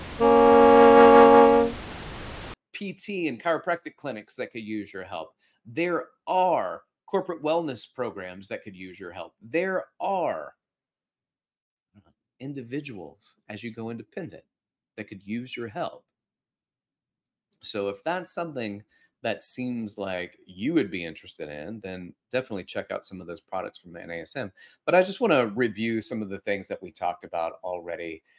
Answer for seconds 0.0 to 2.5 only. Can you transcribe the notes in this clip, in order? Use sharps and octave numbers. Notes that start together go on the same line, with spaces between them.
A#3 C#4